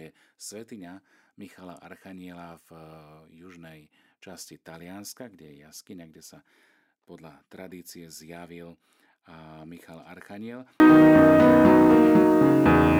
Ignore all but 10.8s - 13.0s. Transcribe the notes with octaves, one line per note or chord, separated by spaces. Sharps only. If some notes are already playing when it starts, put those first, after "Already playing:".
Already playing: F#3 B3 D#4
D#3
F#2
B3
F#3
A#3
F#3
C#3
E2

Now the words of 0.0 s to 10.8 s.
je svetiňa Michala Archaniela v eh, južnej časti Talianska, kde je jaskyňa, kde sa podľa tradície zjavil a Michal Archaniel.